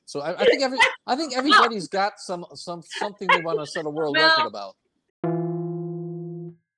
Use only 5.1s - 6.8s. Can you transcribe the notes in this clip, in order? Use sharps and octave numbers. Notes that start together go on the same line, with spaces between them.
E3 F4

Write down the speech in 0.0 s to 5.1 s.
So I, I think every I think everybody's got some some something they want to set a world Well, record about.